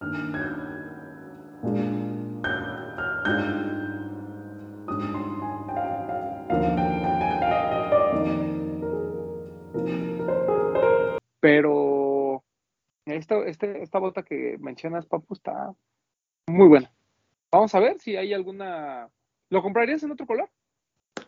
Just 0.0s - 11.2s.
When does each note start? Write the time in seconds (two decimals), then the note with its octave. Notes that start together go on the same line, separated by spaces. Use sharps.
0.01 G2 D#3 A#3 F6
0.34 G#6
0.42 G6
1.63 A#2 G#3 D4 F4
2.44 G6
2.98 F6
3.25 G#2 G3 D4 F4 G6
4.88 G#2 G3 D4 F4 D#6
5.14 C6
5.42 G#5
5.69 G5
5.76 F5
5.84 G5
6.09 F5
6.50 D#2 D3 F3 A#3 F5
6.77 G5
7.04 G5
7.21 G#5
7.31 G5
7.42 F5
7.51 D#5
7.71 D#5
7.92 D5
8.12 F2 D#3 A#3 D#4
8.82 A#4
8.93 G#4
9.74 C3 F3 A#3 D#4 A#4
10.01 A#4
10.19 A#4
10.28 C5
10.48 G#4
10.55 A#4
10.75 C5
10.83 A#4